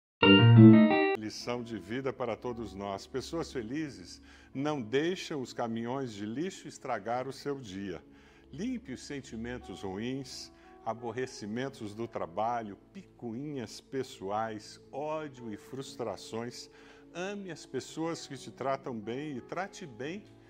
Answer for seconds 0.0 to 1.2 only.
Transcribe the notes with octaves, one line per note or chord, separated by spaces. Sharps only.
G2 A#4
A#2
A2 A3
D#4
G4